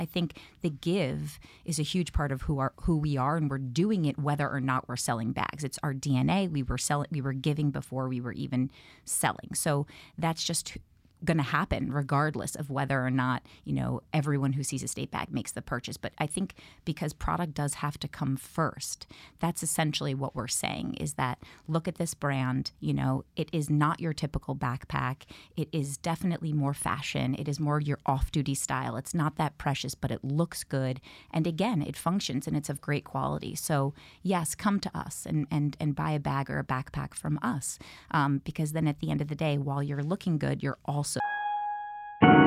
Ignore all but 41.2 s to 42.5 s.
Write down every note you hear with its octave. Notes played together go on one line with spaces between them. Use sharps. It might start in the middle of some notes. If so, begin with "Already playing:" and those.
Already playing: G#5
D#3 F#3 A3 C#4 F#5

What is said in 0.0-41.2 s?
I think the give is a huge part of who are who we are, and we're doing it whether or not we're selling bags. It's our DNA. We were selling. We were giving before we were even selling. So that's just going to happen regardless of whether or not you know everyone who sees a state bag makes the purchase. But i think because product does have to come first that's essentially what we're saying is that look at this brand you know it is not your typical backpack. It is definitely more fashion. It is more your off-duty style. It's not that precious but it looks good. And again it functions and it's of great quality. So yes come to us and and and buy a bag or a backpack from us um, because then at the end of the day while you're looking good you're also